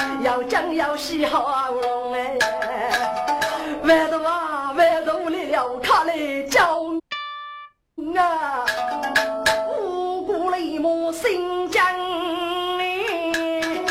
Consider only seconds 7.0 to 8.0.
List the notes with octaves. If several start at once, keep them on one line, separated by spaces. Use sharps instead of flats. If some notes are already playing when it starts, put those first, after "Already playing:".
D5